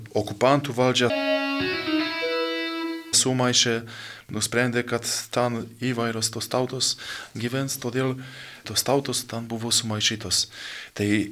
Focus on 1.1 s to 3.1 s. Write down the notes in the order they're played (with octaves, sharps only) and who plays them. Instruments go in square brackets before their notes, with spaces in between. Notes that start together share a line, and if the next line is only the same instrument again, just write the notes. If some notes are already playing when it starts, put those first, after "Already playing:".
Already playing: [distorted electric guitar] C#4 [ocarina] D#5
[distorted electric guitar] F#4
E4
D#4
E4
[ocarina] B4